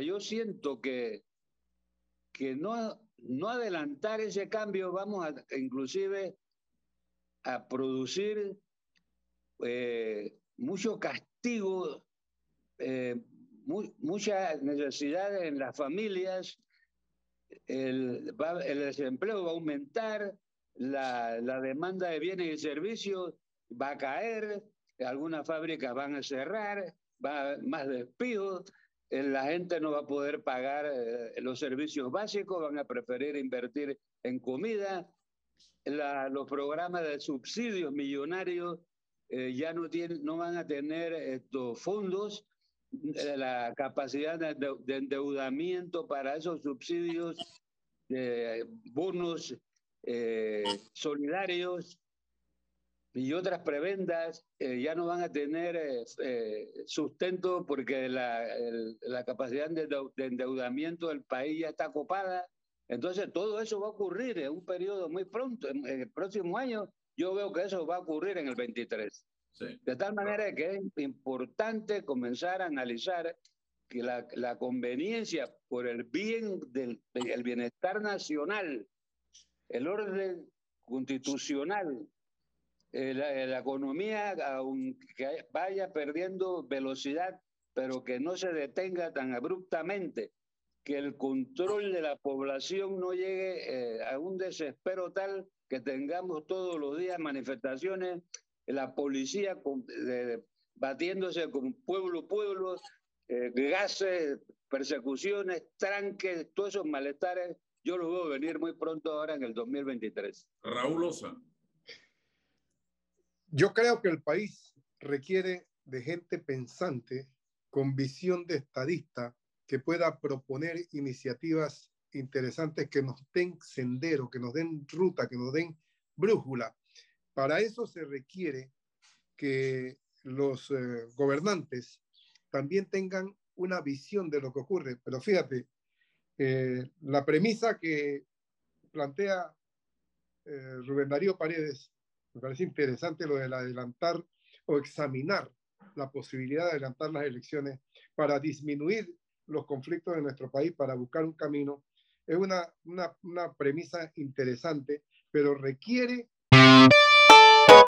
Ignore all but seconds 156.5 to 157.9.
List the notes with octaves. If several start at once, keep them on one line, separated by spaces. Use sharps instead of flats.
C3
D5
A4
G#3 B3 B4 C#5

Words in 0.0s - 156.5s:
Yo siento que, que no, no adelantar ese cambio, vamos a inclusive a producir eh, mucho castigo, eh, muchas necesidades en las familias, el, el desempleo va a aumentar, la, demanda de bienes y servicios va a caer, algunas fábricas van a cerrar, va a más despidos, la gente no va a poder pagar eh, los servicios básicos, van a preferir invertir en comida, la, los programas de subsidios millonarios eh, ya no, tienen, no van a tener estos fondos eh, la capacidad de, endeudamiento para esos subsidios, eh, bonos eh, solidarios y otras prebendas ya no van a tener sustento porque la, la capacidad de, endeudamiento del país ya está copada. Entonces todo eso va a ocurrir en un periodo muy pronto, en el próximo año. Yo veo que eso va a ocurrir en el 23. De tal manera que es importante comenzar a analizar que la, la conveniencia por el bien del el bienestar nacional, el orden constitucional, eh, la, la, economía, aunque vaya perdiendo velocidad, pero que no se detenga tan abruptamente, que el control de la población no llegue eh, a un desespero tal que tengamos todos los días manifestaciones la policía batiéndose con pueblo pueblo, eh, gases, persecuciones, tranques, todos esos malestares, yo los veo venir muy pronto ahora en el 2023. Raúl Osa. Yo creo que el país requiere de gente pensante, con visión de estadista, que pueda proponer iniciativas interesantes que nos den sendero, que nos den ruta, que nos den brújula para eso se requiere que los eh, gobernantes también tengan una visión de lo que ocurre. Pero fíjate, eh, la premisa que plantea eh, Rubén Darío Paredes, me parece interesante lo de adelantar o examinar la posibilidad de adelantar las elecciones para disminuir los conflictos de nuestro país, para buscar un camino. Es una, una, una premisa interesante, pero requiere